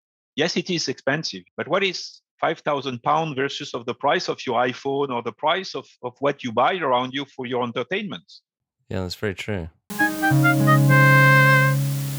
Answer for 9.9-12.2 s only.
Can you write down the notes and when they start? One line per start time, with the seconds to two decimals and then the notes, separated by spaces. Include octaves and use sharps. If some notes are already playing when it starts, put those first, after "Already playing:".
Already playing: G#3
9.99 D#4 G#5
10.22 G5
10.30 C#3
10.44 F5
10.60 G#3
10.67 D#5
10.90 G#3 C5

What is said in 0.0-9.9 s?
yes, it is expensive, but what is 5,000 pounds versus of the price of your iPhone or the price of, of what you buy around you for your entertainment? Yeah, that's very true.